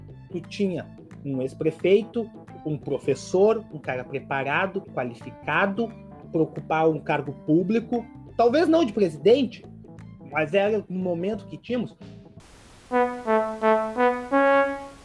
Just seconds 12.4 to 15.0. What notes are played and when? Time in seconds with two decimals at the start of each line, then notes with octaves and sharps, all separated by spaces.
12.92 B3
13.27 A3
13.62 A3
13.97 B3
14.32 C#4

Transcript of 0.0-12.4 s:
Tu tinha um ex-prefeito, um professor, um cara preparado, qualificado, para ocupar um cargo público, talvez não de presidente, mas era no momento que tínhamos,